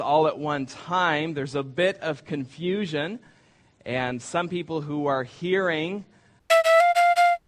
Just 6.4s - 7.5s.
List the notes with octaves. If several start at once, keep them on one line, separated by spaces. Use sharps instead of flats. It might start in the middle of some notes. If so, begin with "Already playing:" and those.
E5
E5
F5
F5
F5